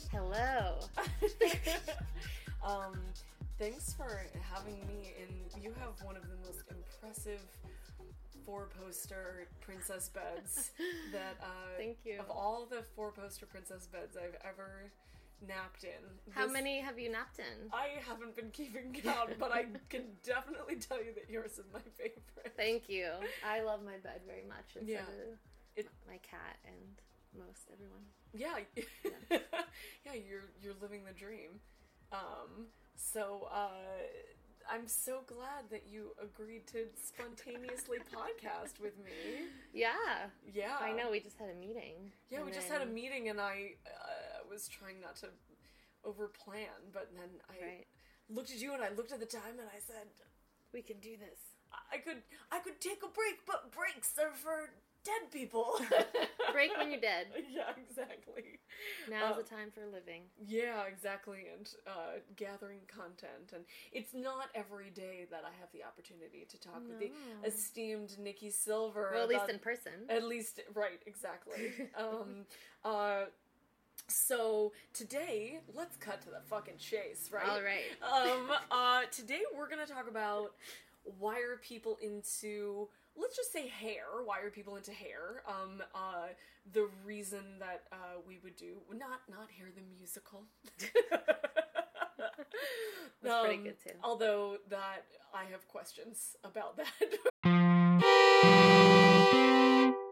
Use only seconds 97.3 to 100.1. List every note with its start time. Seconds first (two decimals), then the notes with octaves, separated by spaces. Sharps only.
97.45 F3
98.01 G4 A#4 B4
98.43 F3 G3
99.33 C4